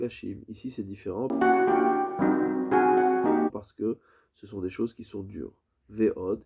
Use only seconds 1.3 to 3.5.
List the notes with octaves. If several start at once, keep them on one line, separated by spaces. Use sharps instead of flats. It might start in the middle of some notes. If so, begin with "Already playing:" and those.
Already playing: A#3 C#4 E4 G4
F#4 F#5
A#3 D4 F4 G4 G5
G3 C4 D#4 F#4
C4 D#4 F#4 G#4 G#5
F#4 F#5
A#3 D#4 G4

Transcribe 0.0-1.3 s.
kashim. Ici c'est différent